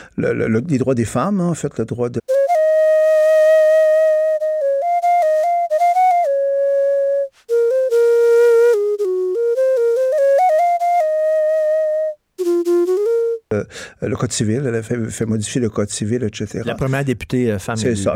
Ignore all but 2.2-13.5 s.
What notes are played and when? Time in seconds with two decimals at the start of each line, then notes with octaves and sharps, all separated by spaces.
2.29 C5
2.34 C#5
2.48 F5
2.55 D#5
4.40 D#5
4.61 C#5
4.82 F5
5.02 F5
5.22 D#5
5.43 F5
5.70 D#5
5.79 F5
5.95 F#5
6.11 F5
6.26 C#5
7.49 A#4
7.71 C5
7.90 A#4
8.74 G#4
8.99 G#4
9.05 F#4
9.35 A#4
9.56 C5
9.77 A#4
9.96 C5
10.12 D#5
10.18 C#5
10.39 F#5
10.49 D#5
10.59 F5
10.80 F5
11.00 D#5
12.39 F#4
12.44 F4
12.65 F4
12.86 F#4
12.97 G#4
13.06 A#4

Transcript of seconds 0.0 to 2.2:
le, le- le- les droits des femmes, hein, en fait, le droit de...